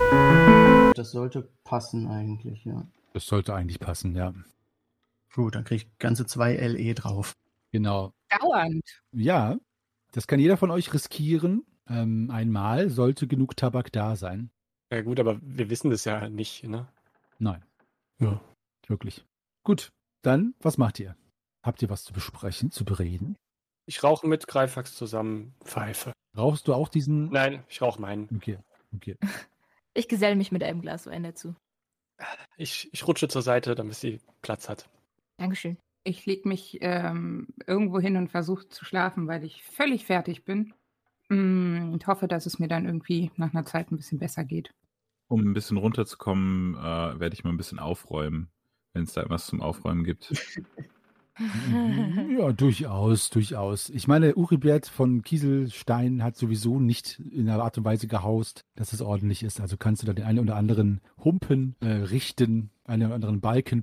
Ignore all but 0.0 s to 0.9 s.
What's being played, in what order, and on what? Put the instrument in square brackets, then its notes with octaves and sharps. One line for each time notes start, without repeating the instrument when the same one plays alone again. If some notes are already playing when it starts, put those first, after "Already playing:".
Already playing: [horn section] B4
[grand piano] C#3
E3
A3
C4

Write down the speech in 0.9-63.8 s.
Das sollte passen eigentlich, ja. Das sollte eigentlich passen, ja. Gut, dann krieg ich ganze 2 LE drauf. Genau. Dauernd. Ja, das kann jeder von euch riskieren. Ähm, einmal sollte genug Tabak da sein. Ja gut, aber wir wissen das ja nicht, ne? Nein, Ja. wirklich. Gut, dann, was macht ihr? Habt ihr was zu besprechen, zu bereden? Ich rauche mit Greifax zusammen Pfeife. Rauchst du auch diesen? Nein, ich rauche meinen. Okay, okay. Ich geselle mich mit einem Glas Wein dazu. Ich, ich rutsche zur Seite, damit sie Platz hat. Dankeschön. Ich leg mich ähm, irgendwo hin und versuche zu schlafen, weil ich völlig fertig bin. Mm, Und hoffe, dass es mir dann irgendwie nach einer Zeit ein bisschen besser geht. Um ein bisschen runterzukommen, äh, werde ich mal ein bisschen aufräumen, wenn es da etwas zum Aufräumen gibt. Ja, durchaus, durchaus. Ich meine, Uribert von Kieselstein hat sowieso nicht in einer Art und Weise gehaust, dass es ordentlich ist. Also kannst du da den einen oder anderen Humpen äh, richten, einen oder anderen Balken